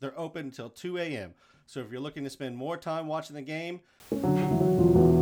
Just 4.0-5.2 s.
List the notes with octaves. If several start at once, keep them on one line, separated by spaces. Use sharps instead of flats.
C#4
D3 F#3 D4
F#3
E3 E4
F#3
E1 F3 F4
E2 F#3 F#4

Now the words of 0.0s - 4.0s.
They're open until 2 a.m. So if you're looking to spend more time watching the game,